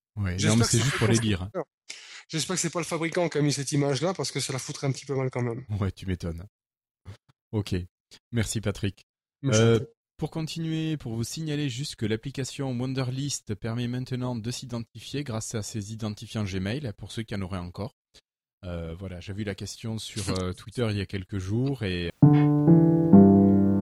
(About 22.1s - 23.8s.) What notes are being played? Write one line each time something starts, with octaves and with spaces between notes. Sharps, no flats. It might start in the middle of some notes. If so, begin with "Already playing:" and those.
D3
E3
G2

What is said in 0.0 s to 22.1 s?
Ouais, non, mais c'est juste pour les lire. J'espère que c'est pas le fabricant qui a mis cette image-là parce que ça la foutrait un petit peu mal quand même. Ouais, tu m'étonnes. Ok, merci Patrick. Euh, pour continuer, pour vous signaler juste que l'application Wonderlist permet maintenant de s'identifier grâce à ses identifiants Gmail, pour ceux qui en auraient encore. Euh, voilà, j'ai vu la question sur euh, Twitter il y a quelques jours et